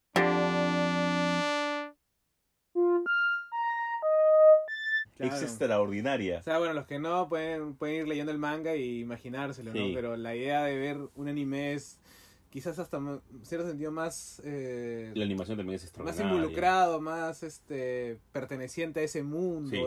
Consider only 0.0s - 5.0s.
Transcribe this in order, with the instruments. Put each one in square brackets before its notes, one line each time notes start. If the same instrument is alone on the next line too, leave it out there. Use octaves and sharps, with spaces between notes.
[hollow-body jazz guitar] F2 G4 [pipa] D3 [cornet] D4
[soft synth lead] F4
F6
A#5
D#5
A6